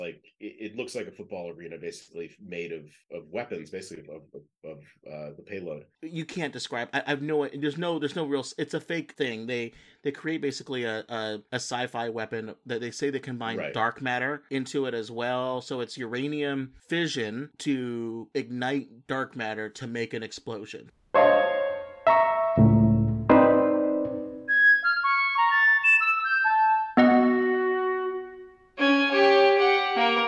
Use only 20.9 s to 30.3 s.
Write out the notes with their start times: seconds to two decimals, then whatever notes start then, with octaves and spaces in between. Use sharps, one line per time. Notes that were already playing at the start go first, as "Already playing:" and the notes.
21.14 C5 C#5 D#5 F5 A5
22.07 E5 A#5 C#6
22.57 C#2 A2
23.29 C4 D#4 B4 C5 D5
24.49 G#6
24.84 F6
25.04 C#6
25.38 A#5
25.51 A6
25.84 E7
26.00 E6
26.24 G6
26.45 A5
26.97 B3 F#4 D#5 F#5
28.78 C#4 G#5
29.11 G4 C#5
29.58 G4 F#5
29.96 A#3 A#4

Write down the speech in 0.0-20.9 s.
like it, it looks like a football arena basically made of of weapons basically of of, of uh, the payload. you can't describe. I, I've no. There's no. There's no real. It's a fake thing. They they create basically a a, a sci-fi weapon that they say they combine Right. dark matter into it as well. So it's uranium fission to ignite dark matter to make an explosion.